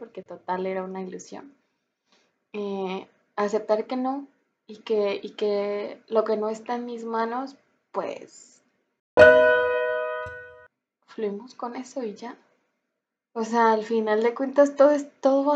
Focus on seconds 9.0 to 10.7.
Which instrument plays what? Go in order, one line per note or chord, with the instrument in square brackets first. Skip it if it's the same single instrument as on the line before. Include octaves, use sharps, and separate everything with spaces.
[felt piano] B4 D#5 F#6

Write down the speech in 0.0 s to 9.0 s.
porque total era una ilusión. Eh, aceptar que no y que, y que lo que no está en mis manos, pues